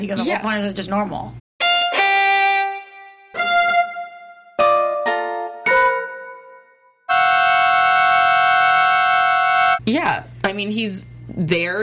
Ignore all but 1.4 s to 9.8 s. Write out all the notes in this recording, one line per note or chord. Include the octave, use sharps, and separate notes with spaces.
F5
G4
F5
F4 D5 D#5 D6
F4 A4 A#5
A#4 C5 B5 F#6 A#6 C#7
F5 F#5 C#6 E6 G6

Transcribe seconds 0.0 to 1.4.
He goes, at Yeah. what point is it just normal?